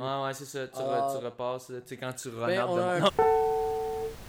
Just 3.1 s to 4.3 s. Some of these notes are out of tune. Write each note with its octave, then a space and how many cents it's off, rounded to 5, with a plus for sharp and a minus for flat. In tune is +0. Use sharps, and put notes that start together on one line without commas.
A4 +15 F#5 +30